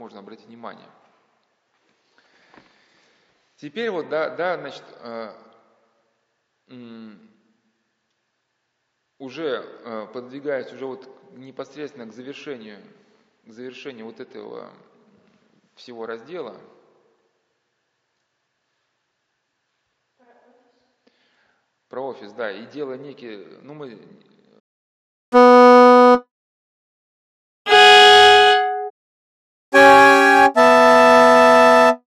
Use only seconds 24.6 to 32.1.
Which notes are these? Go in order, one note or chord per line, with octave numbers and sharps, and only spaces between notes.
B3
G#4 F#5
C#4 G4 C#5 G5 G#5
B3 E5 A5